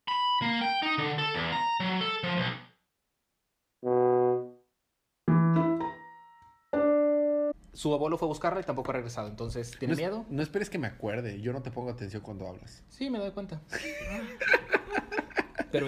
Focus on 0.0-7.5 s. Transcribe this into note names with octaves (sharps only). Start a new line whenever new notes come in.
B5
A#3
G5
D#4
D3
A4
E2
A#5
F#3
A4
F3
B1
B2
E3
E4
A#5
D4